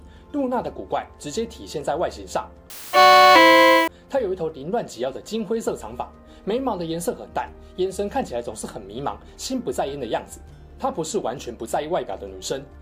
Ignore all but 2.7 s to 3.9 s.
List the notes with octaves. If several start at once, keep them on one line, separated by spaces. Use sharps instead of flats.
F#4 D5
E4 C5